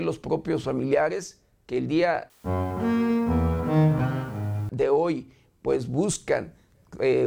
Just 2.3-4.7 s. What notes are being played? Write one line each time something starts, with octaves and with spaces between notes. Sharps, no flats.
F#2
A#3
E2
D#3
C3
G#2